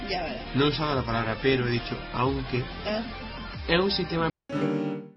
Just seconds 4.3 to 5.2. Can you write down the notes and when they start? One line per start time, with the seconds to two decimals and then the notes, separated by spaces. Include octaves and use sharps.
4.49 C#4
4.52 D3
4.55 G3
4.58 D#3
4.61 A#3